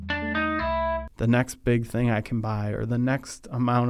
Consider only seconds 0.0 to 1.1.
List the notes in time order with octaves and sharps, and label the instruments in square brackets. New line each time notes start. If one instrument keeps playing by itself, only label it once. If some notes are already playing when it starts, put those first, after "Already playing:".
Already playing: [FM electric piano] E2 G3
[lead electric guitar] D4
[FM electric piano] A3
[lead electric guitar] D#4
[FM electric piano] C2 [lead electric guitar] E4